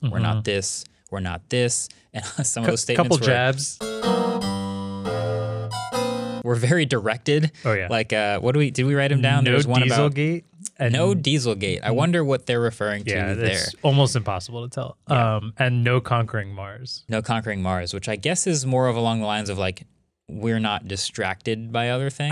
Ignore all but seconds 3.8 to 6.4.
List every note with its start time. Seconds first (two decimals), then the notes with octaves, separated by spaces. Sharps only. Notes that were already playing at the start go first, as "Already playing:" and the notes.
3.81 A3 C#5 F5 C#6
4.02 B2 E3 F#3 G3 A#3 D#4
4.41 G2 G3 B5 C6
5.05 F2 A2 F3
5.71 F5 F#5 B5
5.92 A#1 C4 B4 C5 A5 D#6